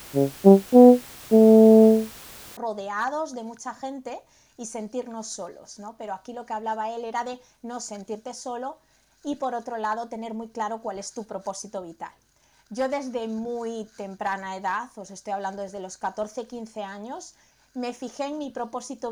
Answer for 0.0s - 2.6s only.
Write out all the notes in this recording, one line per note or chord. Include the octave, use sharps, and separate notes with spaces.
C#3
G3
B3
A3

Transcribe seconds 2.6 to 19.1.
rodeados de mucha gente y sentirnos solos, ¿no? Pero aquí lo que hablaba él era de no sentirte solo y por otro lado tener muy claro cuál es tu propósito vital. Yo desde muy temprana edad, os estoy hablando desde los 14, 15 años, me fijé en mi propósito